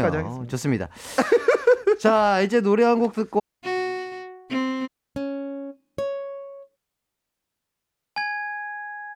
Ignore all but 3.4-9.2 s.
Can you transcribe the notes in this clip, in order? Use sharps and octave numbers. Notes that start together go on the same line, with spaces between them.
F#4
C4
C#4
C#5
G#5 G#6